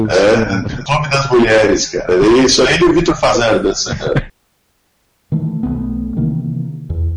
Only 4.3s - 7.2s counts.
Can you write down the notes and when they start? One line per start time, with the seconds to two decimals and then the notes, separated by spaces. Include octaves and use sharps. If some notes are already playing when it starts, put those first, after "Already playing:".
5.32 D#3 E3 A3
5.63 B1 F2 A3 B3
6.16 C3 D#3 E3 A#3
6.90 E2